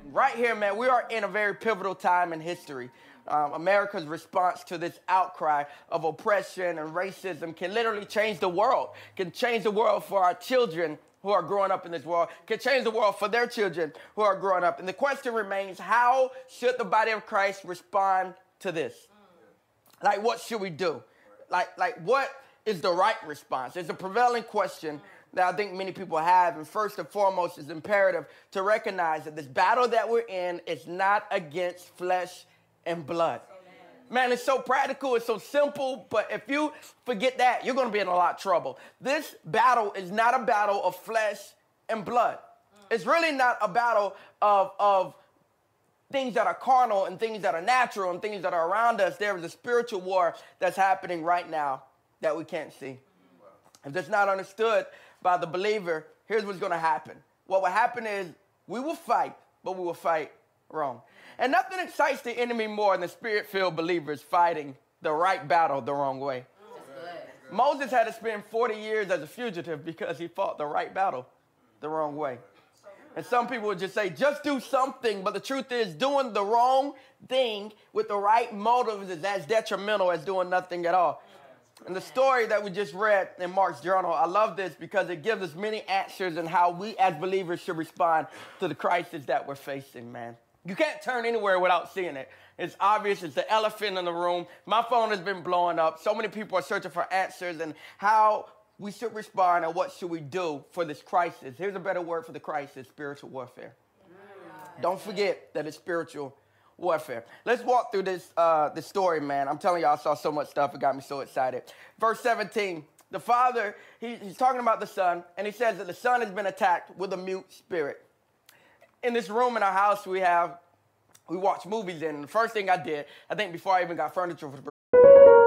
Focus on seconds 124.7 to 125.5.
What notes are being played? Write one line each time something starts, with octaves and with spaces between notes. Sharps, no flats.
B4
C#5
C#5
A#4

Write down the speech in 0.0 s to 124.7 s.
Right here, man, we are in a very pivotal time in history. Um, America's response to this outcry of oppression and racism can literally change the world, can change the world for our children who are growing up in this world, can change the world for their children who are growing up. And the question remains how should the body of Christ respond to this? Like, what should we do? Like, like what is the right response? It's a prevailing question that I think many people have. And first and foremost, it's imperative to recognize that this battle that we're in is not against flesh and blood. Man, it's so practical, it's so simple, but if you forget that, you're gonna be in a lot of trouble. This battle is not a battle of flesh and blood. It's really not a battle of, of things that are carnal and things that are natural and things that are around us. There is a spiritual war that's happening right now that we can't see. If that's not understood by the believer, here's what's gonna happen. What will happen is we will fight, but we will fight wrong. And nothing excites the enemy more than the spirit filled believers fighting the right battle the wrong way. Moses had to spend 40 years as a fugitive because he fought the right battle the wrong way. And some people would just say, just do something. But the truth is, doing the wrong thing with the right motives is as detrimental as doing nothing at all. And the story that we just read in Mark's journal, I love this because it gives us many answers and how we as believers should respond to the crisis that we're facing, man. You can't turn anywhere without seeing it. It's obvious. It's the elephant in the room. My phone has been blowing up. So many people are searching for answers and how we should respond and what should we do for this crisis. Here's a better word for the crisis spiritual warfare. Don't forget that it's spiritual warfare. Let's walk through this, uh, this story, man. I'm telling y'all, I saw so much stuff. It got me so excited. Verse 17 the father, he, he's talking about the son, and he says that the son has been attacked with a mute spirit. In this room in our house, we have we watch movies in. And the first thing I did, I think before I even got furniture for the